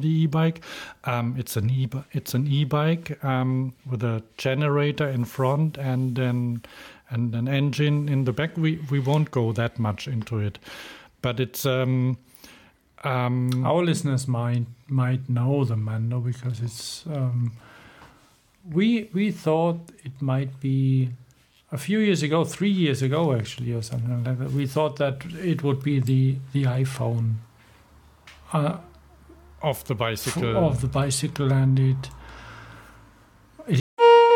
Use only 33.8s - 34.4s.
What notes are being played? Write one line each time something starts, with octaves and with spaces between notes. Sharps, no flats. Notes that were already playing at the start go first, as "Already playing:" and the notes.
A#4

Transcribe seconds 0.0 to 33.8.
the e-bike um, it's an e it's an e-bike um, with a generator in front and then and an engine in the back we we won't go that much into it but it's um, um, Our listeners might might know the Mando because it's. We we thought it might be a few years ago, three years ago actually, or something like that. We thought that it would be the the iPhone uh, of the bicycle of the bicycle, and it it